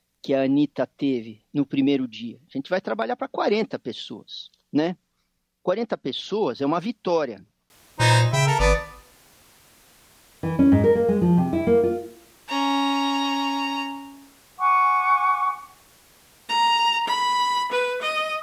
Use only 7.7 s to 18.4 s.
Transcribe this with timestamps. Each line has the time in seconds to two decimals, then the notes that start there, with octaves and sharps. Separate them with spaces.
8.00 A#2 E3 D#4 C5
8.33 C#3 E5 G5 B5
8.47 A4 A#4
8.59 G#1 B3 D5
10.43 E3
10.59 C#4
10.72 G#2
10.84 A#4
10.95 A#3
11.08 G#3
11.21 F3
11.37 C3
11.53 E4
11.67 A#3
11.83 F4
12.49 C#4 A#5
14.58 F#5 G#5 C#6 D6
16.49 A#5
17.07 B5
17.71 B4
18.01 D#5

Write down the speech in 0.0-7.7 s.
que a Anitta teve no primeiro dia. A gente vai trabalhar para 40 pessoas, né? 40 pessoas é uma vitória.